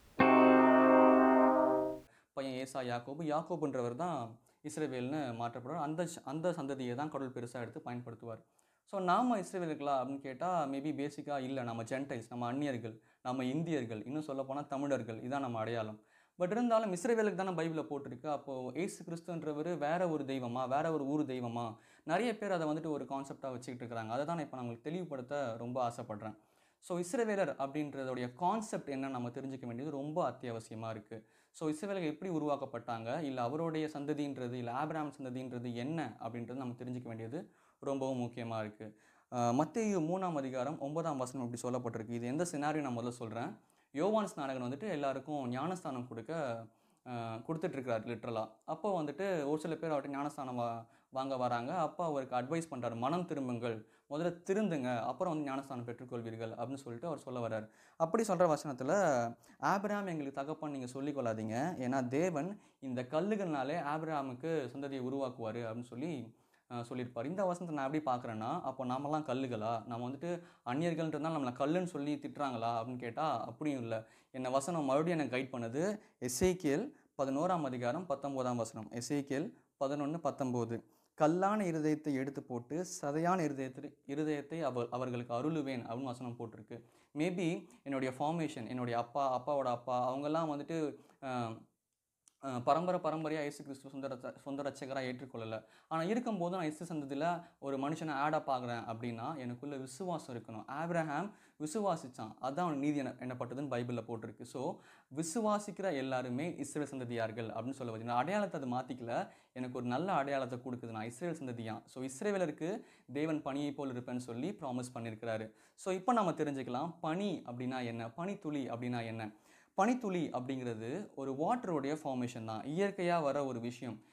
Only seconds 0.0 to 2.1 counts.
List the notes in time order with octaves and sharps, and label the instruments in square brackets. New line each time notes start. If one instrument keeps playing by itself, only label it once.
[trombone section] C3 D#4 [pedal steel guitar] C4 F#4 A4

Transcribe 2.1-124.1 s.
பையன் ஏசா யாக்கோபு. யாக்கோபுன்றவர் தான் இஸ்ரேவேல்னு மாற்றப்படுவார். அந்த அந்த சந்ததியை தான் கடவுள் பெருசாக எடுத்து பயன்படுத்துவார். ஸோ நாம் இஸ்ரேவேலர்களா அப்படின்னு கேட்டால் மேபி பேசிக்காக இல்லை. நம்ம ஜென்டைல்ஸ் நம்ம அந்நியர்கள் நம்ம இந்தியர்கள் இன்னும் சொல்லப்போனால் தமிழர்கள். இதுதான் நம்ம அடையாளம். பட் இருந்தாலும் இஸ்ரேவேலுக்கு தானே பைபிளில் போட்டிருக்கு. அப்போது ஏசு கிறிஸ்துன்றவர் வேற ஒரு தெய்வமா வேற ஒரு ஊர் தெய்வமா? நிறைய பேர் அதை வந்துட்டு ஒரு கான்செப்டாக வச்சுக்கிட்டு இருக்கிறாங்க. அதை தான் இப்போ நான் உங்களுக்கு தெளிவுபடுத்த ரொம்ப ஆசைப்படுறேன். ஸோ இஸ்ரவேலர் அப்படின்றதுடைய கான்செப்ட் என்ன நம்ம தெரிஞ்சுக்க வேண்டியது ரொம்ப அத்தியாவசியமாக இருக்குது ஸோ இஸ்ரவேலர் எப்படி உருவாக்கப்பட்டாங்க? இல்லை அவருடைய சந்ததின்றது இல்லை ஆபிராம் சந்ததின்றது என்ன அப்படின்றது நம்ம தெரிஞ்சுக்க வேண்டியது ரொம்பவும் முக்கியமாக இருக்குது மத்திய மூணாம் அதிகாரம் ஒன்பதாம் வசனம் இப்படி சொல்லப்பட்டிருக்கு. இது எந்த சினாரியும் நான் முதல்ல சொல்கிறேன் யோவான் ஸ்நானகன் வந்துட்டு எல்லாருக்கும் ஞானஸ்தானம் கொடுக்க கொடுத்துட்ருக்கிறார் லிட்ரலாக அப்போ வந்துட்டு ஒரு சில பேர் அவர்கிட்ட ஞானஸ்தானம் வா வாங்க வராங்க. அப்போ அவருக்கு அட்வைஸ் பண்ணுறாரு மனம் திரும்புங்கள். முதல்ல திருந்துங்க. அப்புறம் வந்து ஞானஸ்தானம் பெற்றுக்கொள்வீர்கள் அப்படின்னு சொல்லிட்டு அவர் சொல்ல வர்றார். அப்படி சொல்கிற வசனத்தில் ஆபிரகாம் எங்களுக்கு தகப்பன் நீங்கள் சொல்லிக்கொள்ளாதீங்க ஏன்னா தேவன் இந்த கல்லுகள்னாலே ஆபிரகாமுக்கு சந்ததியை உருவாக்குவார். அப்படின்னு சொல்லி சொல்லியிருப்பார். இந்த வசனத்தை நான் எப்படி பார்க்குறேன்னா அப்போ நாமெல்லாம் கல்லுகளா? நம்ம வந்துட்டு அந்நியர்கள்ன்றதுனால நம்மளை கல்லுன்னு சொல்லி திட்டுறாங்களா அப்படின்னு கேட்டால் அப்படியும் இல்லை. என்னை வசனம் மறுபடியும் எனக்கு கைட் பண்ணது. எஸ்ஐகேல் பதினோராம் அதிகாரம் பத்தொம்போதாம் வசனம். எஸ்ஐகேல் பதினொன்று பத்தொம்போது கல்லான இருதயத்தை எடுத்து போட்டு சதையான இருதயத்தை இருதயத்தை அவ அவர்களுக்கு அருளுவேன் அப்படின்னு வசனம் போட்டிருக்கு. மேபி என்னுடைய ஃபார்மேஷன் என்னுடைய அப்பா அப்பாவோட அப்பா அவங்கெல்லாம் வந்துட்டு பரம்பரை பரம்பரையாக இயேசு கிறிஸ்து சொந்த சொந்த ரச்சகராக ஏற்றுக்கொள்ளலை. ஆனால் இருக்கும்போது நான் இயேசு சந்ததியில் ஒரு மனுஷனை ஆடப் பார்க்குறேன் அப்படின்னா எனக்குள்ளே விசுவாசம் இருக்கணும். ஆப்ரஹாம் விசுவாசித்தான் அதான் அவன் நீதி என்ன என்னப்பட்டதுன்னு பைபிளில் போட்டிருக்கு. ஸோ விசுவாசிக்கிற எல்லாருமே இஸ்ரேல் சந்ததியார்கள் அப்படின்னு சொல்ல வருது நான் அடையாளத்தை அது மாற்றிக்கல எனக்கு ஒரு நல்ல அடையாளத்தை கொடுக்குது. நான் இஸ்ரேல் சந்ததியான். ஸோ இஸ்ரேலருக்கு தேவன் பணியை போல் இருப்பேன்னு சொல்லி ப்ராமிஸ் பண்ணியிருக்கிறாரு ஸோ இப்போ நம்ம தெரிஞ்சுக்கலாம். பனி அப்படின்னா என்ன? பனித்துளி அப்படின்னா என்ன? பனித்துளி அப்படிங்கிறது ஒரு வாட்டருடைய ஃபார்மேஷன் தான். இயற்கையாக வர ஒரு விஷயம்.